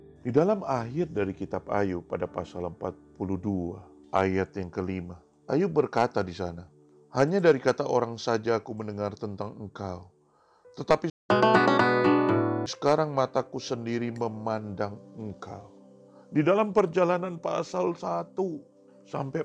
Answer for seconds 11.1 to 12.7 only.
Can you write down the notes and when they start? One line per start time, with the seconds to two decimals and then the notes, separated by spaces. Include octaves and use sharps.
11.30 B2 G#3
11.42 A3
11.54 G#3 B3 D4 F#4
11.68 C#4
11.79 B2 B3
12.04 G#3 D4 F#4
12.29 A2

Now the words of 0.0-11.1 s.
di dalam akhir dari kitab Ayub pada pasal 42 ayat yang kelima. Ayub berkata di sana, hanya dari kata orang saja aku mendengar tentang engkau. Tetapi